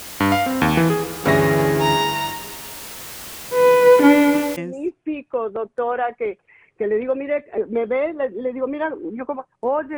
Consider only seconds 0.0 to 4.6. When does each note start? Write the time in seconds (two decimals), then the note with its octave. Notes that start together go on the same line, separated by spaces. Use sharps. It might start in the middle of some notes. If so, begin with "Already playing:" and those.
0.20 G2
0.32 F5
0.46 C4
0.62 D#2
0.77 E3
0.90 G#4
1.25 D2 G2 E3 C#4 E4 G#4 A#6
1.81 A#5
3.53 B4
4.03 D4